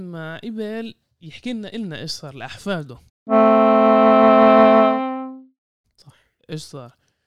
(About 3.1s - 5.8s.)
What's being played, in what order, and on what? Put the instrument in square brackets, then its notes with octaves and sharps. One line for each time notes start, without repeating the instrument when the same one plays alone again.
[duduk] A3 [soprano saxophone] C4